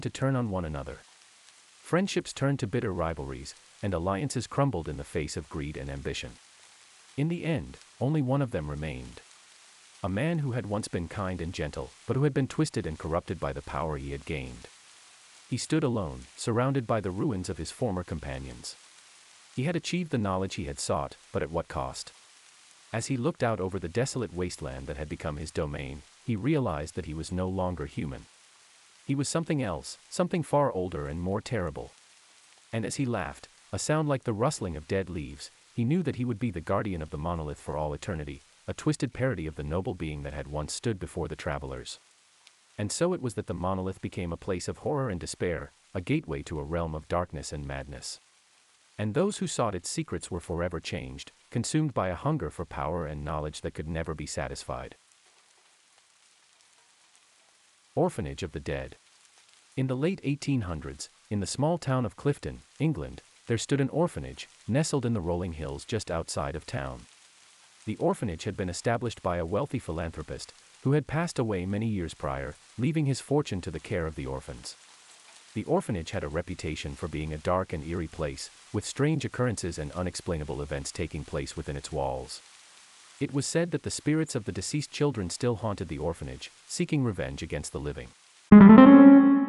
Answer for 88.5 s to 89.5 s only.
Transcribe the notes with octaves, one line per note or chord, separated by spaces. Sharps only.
G#3
G3
A3
C4
C#4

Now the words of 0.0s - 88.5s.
to turn on one another. Friendships turned to bitter rivalries, and alliances crumbled in the face of greed and ambition. In the end, only one of them remained. A man who had once been kind and gentle, but who had been twisted and corrupted by the power he had gained. He stood alone, surrounded by the ruins of his former companions. He had achieved the knowledge he had sought, but at what cost? As he looked out over the desolate wasteland that had become his domain, he realized that he was no longer human. He was something else, something far older and more terrible. And as he laughed, a sound like the rustling of dead leaves, he knew that he would be the guardian of the monolith for all eternity, a twisted parody of the noble being that had once stood before the travelers. And so it was that the monolith became a place of horror and despair, a gateway to a realm of darkness and madness. And those who sought its secrets were forever changed, consumed by a hunger for power and knowledge that could never be satisfied. Orphanage of the Dead. In the late 1800s, in the small town of Clifton, England, there stood an orphanage, nestled in the rolling hills just outside of town. The orphanage had been established by a wealthy philanthropist, who had passed away many years prior, leaving his fortune to the care of the orphans. The orphanage had a reputation for being a dark and eerie place, with strange occurrences and unexplainable events taking place within its walls. It was said that the spirits of the deceased children still haunted the orphanage, seeking revenge against the living.